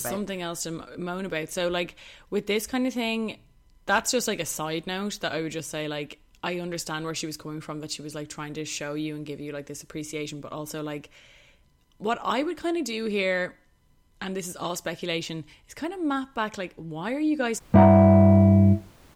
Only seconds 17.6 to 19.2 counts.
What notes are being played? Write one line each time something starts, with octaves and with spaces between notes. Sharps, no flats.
G2 E4 F#5 A#5